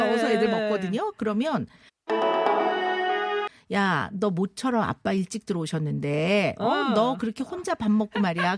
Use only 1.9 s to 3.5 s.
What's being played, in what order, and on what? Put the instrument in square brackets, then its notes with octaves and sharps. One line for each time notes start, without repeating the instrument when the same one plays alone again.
[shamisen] A3 [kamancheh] E4
[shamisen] F#3
F#3
G#3
[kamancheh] F#4
G#4